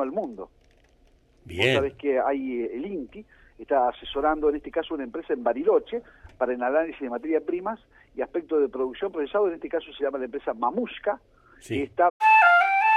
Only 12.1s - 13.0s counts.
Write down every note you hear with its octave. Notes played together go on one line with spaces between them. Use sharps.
A5
F5
G5
A5